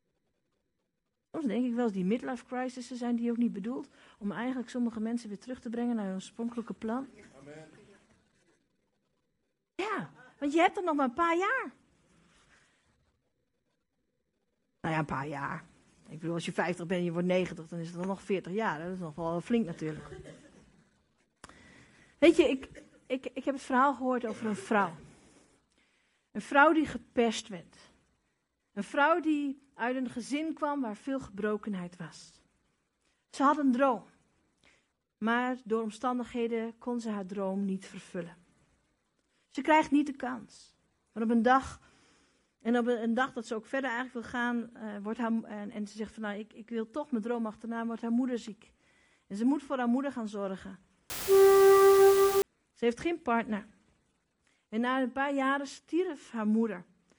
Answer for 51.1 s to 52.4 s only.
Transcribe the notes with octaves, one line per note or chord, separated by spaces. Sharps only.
G4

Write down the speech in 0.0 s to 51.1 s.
Soms denk ik wel eens die midlife crises zijn die ook niet bedoeld om eigenlijk sommige mensen weer terug te brengen naar hun oorspronkelijke plan. Amen. Ja, want je hebt er nog maar een paar jaar. Nou ja, een paar jaar. Ik bedoel, als je 50 bent en je wordt 90, dan is het dan nog 40 jaar. Dat is nog wel flink natuurlijk. Weet je, ik, ik, ik heb het verhaal gehoord over een vrouw. Een vrouw die gepest werd. Een vrouw die uit een gezin kwam waar veel gebrokenheid was. Ze had een droom. Maar door omstandigheden kon ze haar droom niet vervullen. Ze krijgt niet de kans. Maar op een dag, en op een dag dat ze ook verder eigenlijk wil gaan, uh, wordt haar, en, en, ze zegt van nou, ik, ik wil toch mijn droom achterna, wordt haar moeder ziek. En ze moet voor haar moeder gaan zorgen.